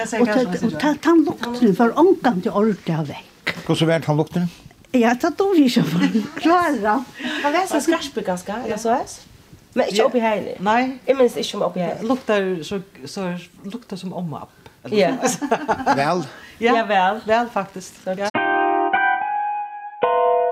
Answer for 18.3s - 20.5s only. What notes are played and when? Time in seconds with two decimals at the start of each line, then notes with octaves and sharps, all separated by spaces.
18.35 D#4 F4 G4 G5
18.93 F#5 G5 B5 D6 G6
19.21 G#5
20.03 B4 E5 F5 A#5 C6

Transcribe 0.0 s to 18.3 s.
Og ta den lukten for omgang til ordet av vekk. Hvordan var den lukkene? Ja, det dår ikke for klara. Han var så skraspe ganske, jeg så hans. Men ikke oppi her. Nei. Jeg minns ikke om oppi her. Luktar så, så lukter som omma opp. Ja. Vel. Ja, vel. Vel faktisk. Ja.